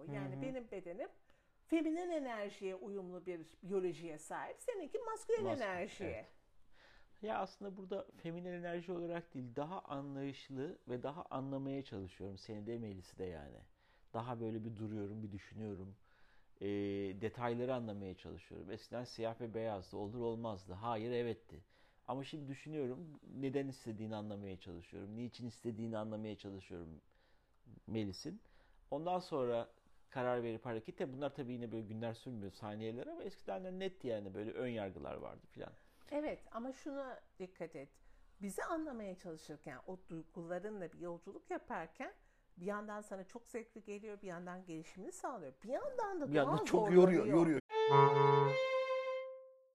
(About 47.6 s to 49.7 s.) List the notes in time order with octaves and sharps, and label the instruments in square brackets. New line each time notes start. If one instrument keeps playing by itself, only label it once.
[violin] A4
[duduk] C#3
C#3
[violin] C5